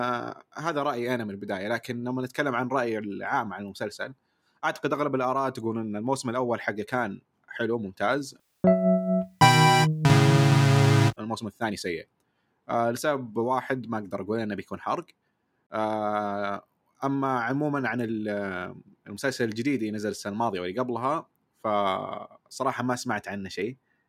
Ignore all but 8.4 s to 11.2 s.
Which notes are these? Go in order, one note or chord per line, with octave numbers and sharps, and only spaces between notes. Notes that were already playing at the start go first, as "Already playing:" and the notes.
F#3 E5
B2 D#3 G5 B5
A2 C#3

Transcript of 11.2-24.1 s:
الموسم الثاني سيء. آه لسبب واحد ما أقدر أقول إنه بيكون حرق. آه أما عموما عن ال- المسلسل الجديد اللي نزل السنة الماضية واللي قبلها فصراحة ما سمعت عنه شيء.